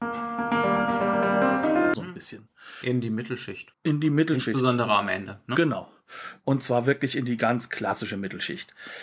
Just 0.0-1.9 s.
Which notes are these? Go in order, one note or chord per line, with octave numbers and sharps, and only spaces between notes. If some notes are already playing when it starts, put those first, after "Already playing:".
A#3
A#3
A#3
G3
A#3
A#3
G3
A#3
G3
A#3
C4
D#4
F4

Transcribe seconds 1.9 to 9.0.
so ein mhm. bisschen. In die Mittelschicht. In die Mittelschicht. Insbesondere am Ende. Ne? Genau. Und zwar wirklich in die ganz klassische Mittelschicht.